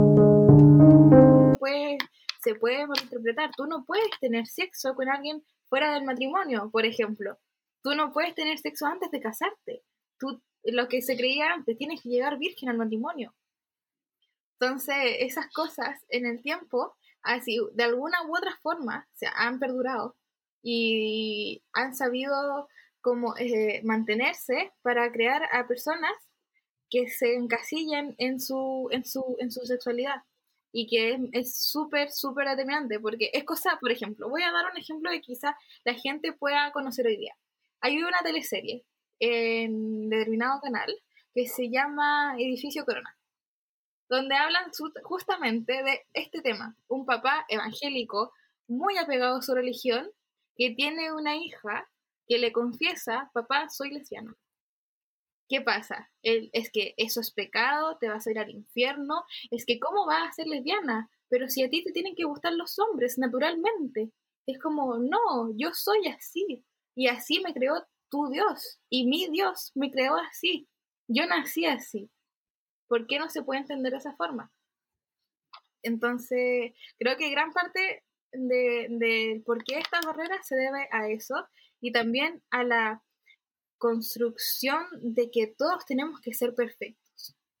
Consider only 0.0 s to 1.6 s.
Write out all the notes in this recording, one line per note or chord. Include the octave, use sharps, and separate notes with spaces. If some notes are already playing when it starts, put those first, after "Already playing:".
Already playing: D3 G#3
G#3
D3
D#4
C4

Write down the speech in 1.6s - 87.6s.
puede, se puede malinterpretar. Tú no puedes tener sexo con alguien fuera del matrimonio, por ejemplo. Tú no puedes tener sexo antes de casarte. Tú lo que se creía antes, tienes que llegar virgen al matrimonio. Entonces, esas cosas en el tiempo, así, de alguna u otra forma, se han perdurado y han sabido cómo eh, mantenerse para crear a personas que se encasillan en su, en su, en su sexualidad y que es súper, súper determinante, porque es cosa, por ejemplo, voy a dar un ejemplo de quizá la gente pueda conocer hoy día. Hay una teleserie en determinado canal que se llama Edificio Corona, donde hablan justamente de este tema. Un papá evangélico muy apegado a su religión que tiene una hija que le confiesa, papá, soy lesbiano. ¿Qué pasa? Él, es que eso es pecado, te vas a ir al infierno, es que ¿cómo vas a ser lesbiana? Pero si a ti te tienen que gustar los hombres naturalmente. Es como, no, yo soy así. Y así me creó tu Dios. Y mi Dios me creó así. Yo nací así. ¿Por qué no se puede entender de esa forma? Entonces, creo que gran parte de, de por qué esta barrera se debe a eso y también a la construcción de que todos tenemos que ser perfectos.